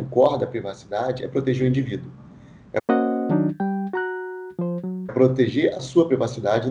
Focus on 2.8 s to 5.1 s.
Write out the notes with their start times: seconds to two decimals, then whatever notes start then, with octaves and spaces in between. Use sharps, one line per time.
2.89 A#3 C#4 F#4 C5 D#5 F#5
3.29 D#3 F#3 D4 D#4
3.60 G3 G5
3.93 F#4 A#5 F#6
4.59 F3 C5
4.84 F#3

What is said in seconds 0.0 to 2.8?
o core da privacidade, é proteger o indivíduo. É